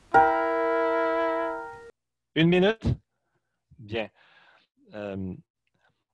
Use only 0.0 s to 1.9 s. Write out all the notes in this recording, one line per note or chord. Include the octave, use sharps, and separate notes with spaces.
E4 A#4 G5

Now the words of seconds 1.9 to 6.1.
Une minute? Bien.